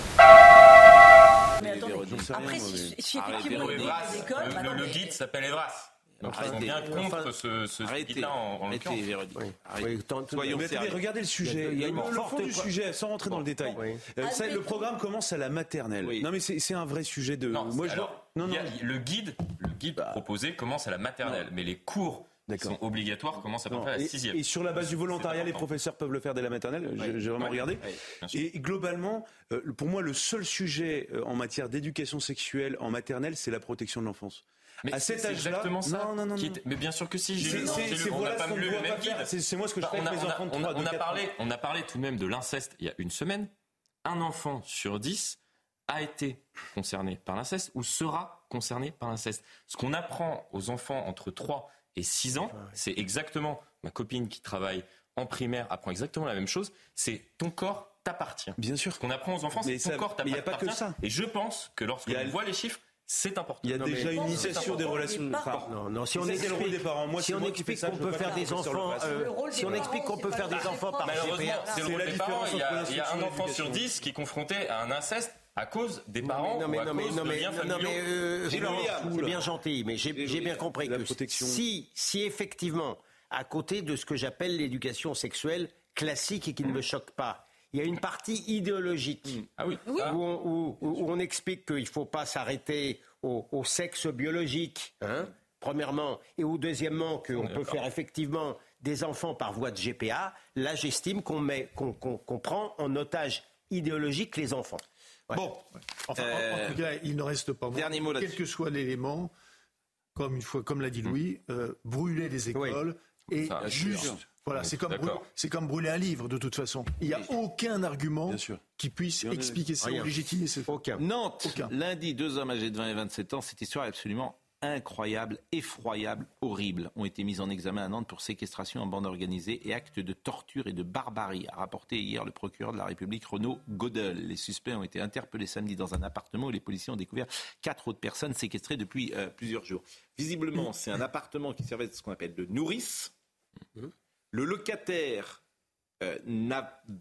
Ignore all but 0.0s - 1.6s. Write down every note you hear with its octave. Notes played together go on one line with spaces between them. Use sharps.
E5 F5 G5 C#6 E6 B6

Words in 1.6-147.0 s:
Mais attendez. Après, si effectivement ils brûlent des écoles. Le bah, guide s'appelle Evras. Donc ils sont bien contre enfin, ce, ce arrêtez, en, en arrêtez, regardez le sujet. Il y a une le fond du sujet, sans rentrer dans le détail. Euh, ah, le programme commence à la maternelle. Non, mais c'est un vrai sujet de. Le guide, proposé commence à la maternelle, mais les cours sont obligatoires, commencent à peu près à la sixième. Et sur la base du volontariat, les professeurs peuvent le faire dès la maternelle, j'ai vraiment regardé. Et globalement, euh, pour moi, le seul sujet euh, en matière d'éducation sexuelle en maternelle, c'est la protection de l'enfance. Mais à cet âge-là, exactement ça. Non, non, non, Mais bien sûr que si. J'ai pas. C'est moi ce que je fais avec enfants On a parlé, on a parlé tout de même de l'inceste il y a une semaine. Un enfant sur dix a été concerné par l'inceste ou sera concerné par l'inceste. Ce qu'on apprend aux enfants entre 3 et 6 ans, c'est exactement ma copine qui travaille en primaire apprend exactement la même chose, c'est ton corps t'appartient. Bien sûr. Ce qu'on apprend aux enfants, c'est ton corps t'appartient. Mais il n'y a pas que ça. Et je pense que lorsque l'on voit les chiffres, c'est important. Il y a non, déjà une initiation des relations. Enfin, non, non, si on explique, des parents. Moi, si on explique qu'on peut faire des enfants, si on explique qu'on peut faire des enfants par malheureusement, c'est le rôle des parents. Il y a un enfant sur dix qui est confronté à un inceste à cause des parents non, mais, non, mais, à non, cause mais, de liens non, mais, euh, C'est bien gentil, mais j'ai bien compris que si, si effectivement, à côté de ce que j'appelle l'éducation sexuelle classique et qui ne me choque pas, il y a une partie idéologique Ah oui. où, on, où- où on explique qu'il ne faut pas s'arrêter au, au sexe biologique, hein, premièrement, et ou deuxièmement qu'on peut faire effectivement des enfants par voie de GPA, là j'estime qu'on met, qu'on qu'on- qu'on prend en otage idéologique les enfants. Bon, Enfin, en- en, Euh, tout cas, il ne reste pas moins, dernier mot quel que soit l'élément, comme une fois, comme l'a dit Louis, euh, brûler les écoles et Ça, bien juste. Voilà, c'est comme, c'est comme brûler un livre de toute façon. Il n'y a aucun argument qui puisse expliquer ça ou légitimer ce fait. Nantes, lundi, deux hommes âgés de 20 et 27 ans. Cette histoire est absolument incroyable, effroyable, horrible. Ont été mis en examen à Nantes pour séquestration en bande organisée et actes de torture et de barbarie, a rapporté hier le procureur de la République Renaud Godel. Les suspects ont été interpellés samedi dans un appartement où les policiers ont découvert quatre autres personnes séquestrées depuis euh, plusieurs jours. Visiblement, c'est un appartement qui servait de ce qu'on appelle de nourrice. Le locataire euh, n'a